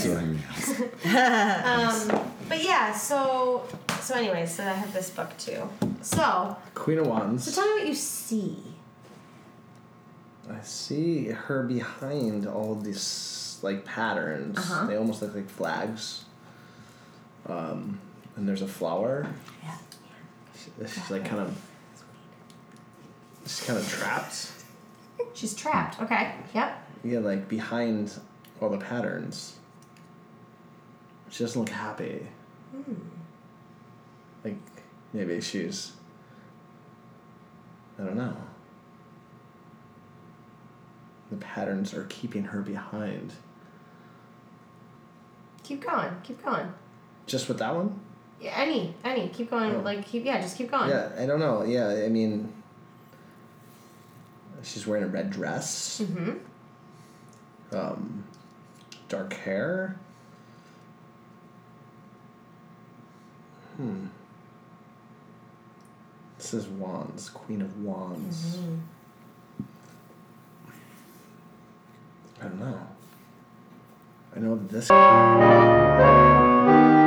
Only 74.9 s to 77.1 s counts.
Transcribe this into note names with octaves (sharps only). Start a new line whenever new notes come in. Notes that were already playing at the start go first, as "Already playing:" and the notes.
Already playing: G3 C#5
A#2
C#3 D#5
D5
D#5
D2
C5
B2 C#5
B3
D#3 G4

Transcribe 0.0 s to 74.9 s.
play. Um, but yeah, so so anyway, so I have this book too. So, Queen of Wands. so tell me what you see. I see her behind all these like patterns. Uh-huh. They almost look like flags. Um, and there's a flower. Yeah. She's like kind of. She's kind of trapped. She's trapped. Okay. Yep. Yeah, like behind all the patterns. She doesn't look happy. Hmm. Like maybe she's. I don't know. The patterns are keeping her behind. Keep going. Keep going. Just with that one? Yeah, any, any. Keep going. Oh. Like keep. Yeah, just keep going. Yeah, I don't know. Yeah, I mean, she's wearing a red dress. Mm-hmm. Um, dark hair. Hmm. This is Wands, Queen of Wands. Mm-hmm. I don't know. I know that this